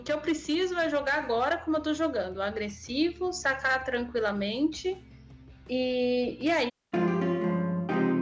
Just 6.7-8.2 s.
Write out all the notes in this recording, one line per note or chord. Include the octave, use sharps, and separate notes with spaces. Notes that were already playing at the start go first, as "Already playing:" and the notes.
G2 F3 G#3 F4
G4
C#4 F4
G2 F3 G#3
C#2 C3 F3 G#3 D#4 G4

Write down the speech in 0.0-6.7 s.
que eu preciso é jogar agora como eu tô jogando, agressivo, sacar tranquilamente e, e aí